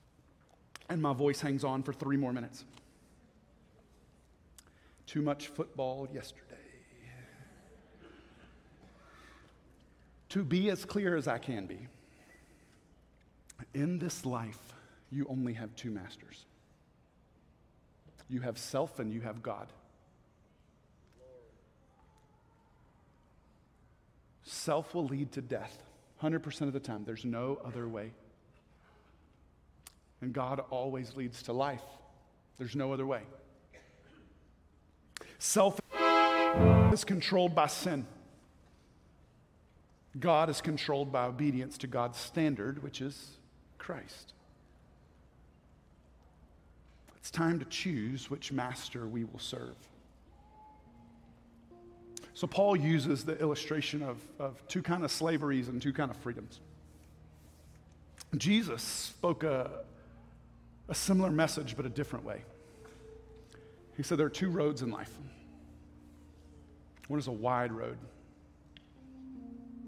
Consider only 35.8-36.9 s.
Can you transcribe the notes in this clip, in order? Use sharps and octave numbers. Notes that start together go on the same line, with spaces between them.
E4 G#4 C5
F2 A2 A3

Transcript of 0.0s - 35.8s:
and my voice hangs on for three more minutes. Too much football yesterday. To be as clear as I can be, in this life, you only have two masters you have self and you have God. Self will lead to death 100% of the time. There's no other way. And God always leads to life. There's no other way. Self